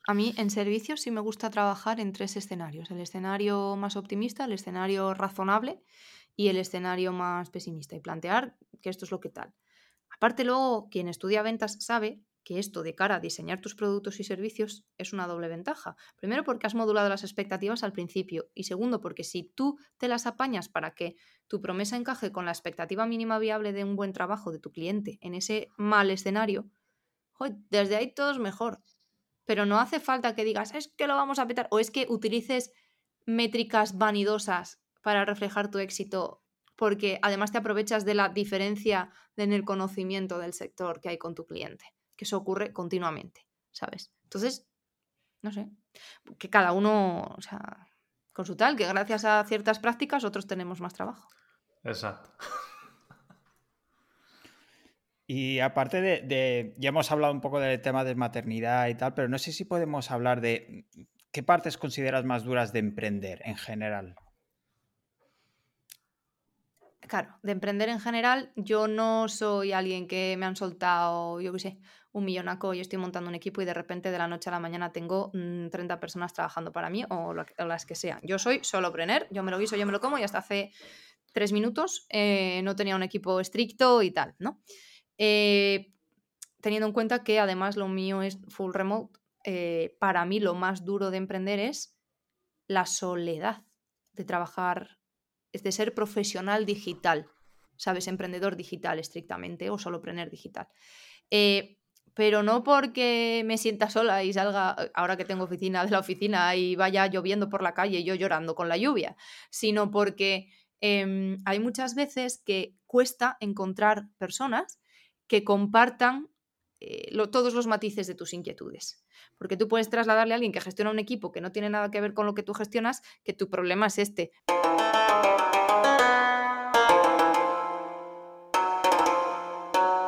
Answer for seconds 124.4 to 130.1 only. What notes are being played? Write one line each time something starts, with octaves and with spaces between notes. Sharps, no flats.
F3
E3
A3
A3
G#3
G3
F#3
G3
G#3
C#4
B3
A#3
F3
E3
E3
F3
F#3
F#3
F3
E3
F3
F#3